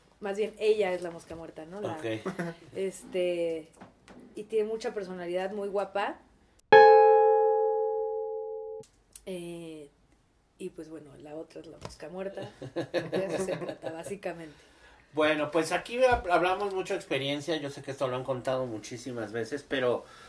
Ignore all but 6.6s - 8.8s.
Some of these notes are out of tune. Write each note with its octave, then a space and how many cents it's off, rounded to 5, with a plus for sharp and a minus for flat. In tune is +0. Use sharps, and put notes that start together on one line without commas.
A4 +0 C5 +0 G#5 +0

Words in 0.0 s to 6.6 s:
más bien ella es la mosca muerta, ¿no? La- Ok. este y tiene mucha personalidad muy guapa